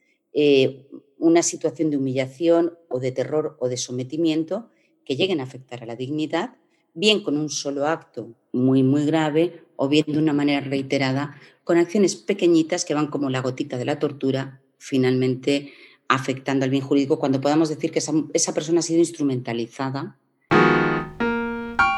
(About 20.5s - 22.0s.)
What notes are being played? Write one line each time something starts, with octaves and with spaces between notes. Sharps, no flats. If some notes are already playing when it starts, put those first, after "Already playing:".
D#3 F3 G#3 B3 F#4
A#3
G5 C#6 F6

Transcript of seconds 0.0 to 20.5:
Eh, una situación de humillación o de terror o de sometimiento que lleguen a afectar a la dignidad, bien con un solo acto muy, muy grave o bien de una manera reiterada, con acciones pequeñitas que van como la gotita de la tortura, finalmente afectando al bien jurídico, cuando podamos decir que esa, esa persona ha sido instrumentalizada